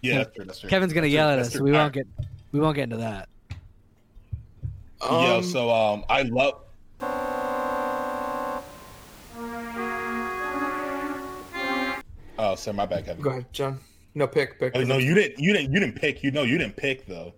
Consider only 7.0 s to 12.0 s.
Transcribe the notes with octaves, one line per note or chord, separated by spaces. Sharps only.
B3 C4 D4 C5 C#5
A#3
F#4 G#4
C#4 D4
C4 C#4 F4 G4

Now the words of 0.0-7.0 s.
Yeah, that's true, that's true. Kevin's gonna That's yell true, at us, so we won't get we won't get into that. Yo, Um, so um, I love.